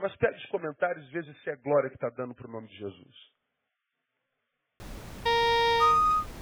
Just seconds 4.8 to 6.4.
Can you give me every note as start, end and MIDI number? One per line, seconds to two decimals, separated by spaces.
5.26 5.97 70
5.81 6.19 87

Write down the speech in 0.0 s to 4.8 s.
Mas pega os comentários e veja se é glória que está dando para o nome de Jesus.